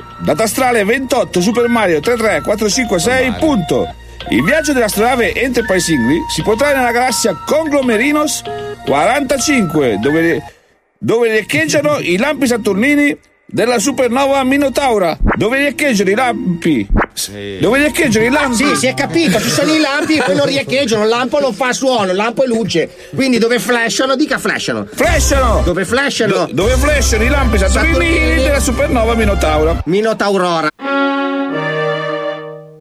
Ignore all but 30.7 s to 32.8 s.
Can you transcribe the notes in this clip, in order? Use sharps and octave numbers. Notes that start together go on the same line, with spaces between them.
C#4 F#4
D#3 D5